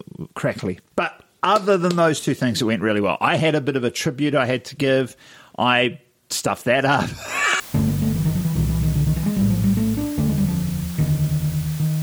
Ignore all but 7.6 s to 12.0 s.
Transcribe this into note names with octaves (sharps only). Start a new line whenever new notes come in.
G1 G2 D3 A3
A#3
A3
E3
D#3
F3
E3
C2 A#2 D#3
E3
D#3
D3
D#3
E3
G#3
A#1 A2 G3
F3
G3
A3
D4
F1 D#2 D3 A3
G#3
G3
F3
F1 D#2 D3 D#3
D#3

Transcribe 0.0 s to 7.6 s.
crackly. But other than those two things, it went really well. I had a bit of a tribute I had to give. I stuffed that up.